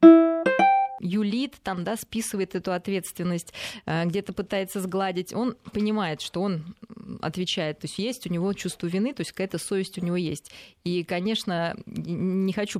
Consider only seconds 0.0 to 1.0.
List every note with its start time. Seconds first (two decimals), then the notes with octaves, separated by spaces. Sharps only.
0.03 E4
0.46 C5
0.59 G5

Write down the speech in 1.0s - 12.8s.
юлит, там, да, списывает эту ответственность, э, где-то пытается сгладить, он понимает, что он отвечает, то есть есть у него чувство вины, то есть какая-то совесть у него есть. И, конечно, не хочу